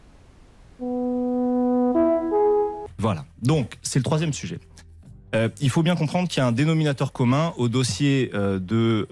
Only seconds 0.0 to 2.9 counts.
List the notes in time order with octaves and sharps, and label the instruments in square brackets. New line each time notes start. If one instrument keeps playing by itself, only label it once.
[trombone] B3
E4
G#4